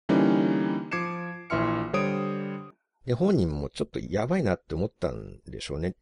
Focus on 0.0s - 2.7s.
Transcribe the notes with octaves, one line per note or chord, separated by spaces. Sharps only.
D3 E3 G3 A#3 C#4 D#4
F3 D6 G#6 C7 C#7 E7
A#1 E3 E5 C6 F6 C#7
D3 G3 C5 C#5 D#6 D7